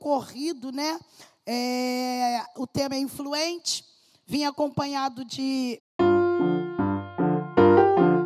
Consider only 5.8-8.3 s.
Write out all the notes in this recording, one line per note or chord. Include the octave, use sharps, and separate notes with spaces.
G2 F4
D3 F3
G2
D3 F3
G2 F4 A#4
G4
D3 F3 F4